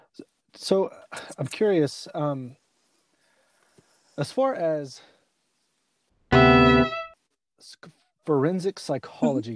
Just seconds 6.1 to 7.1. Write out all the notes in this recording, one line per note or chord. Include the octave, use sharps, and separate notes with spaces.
D2 C3 B3 G4 E5